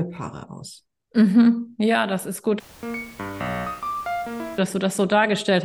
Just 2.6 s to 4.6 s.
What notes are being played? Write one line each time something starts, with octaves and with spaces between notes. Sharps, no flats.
A#3
C#7
G2
B1
D#6
D6
F5
A#3
E4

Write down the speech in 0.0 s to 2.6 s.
Paare aus. Mhm. Ja, das ist gut,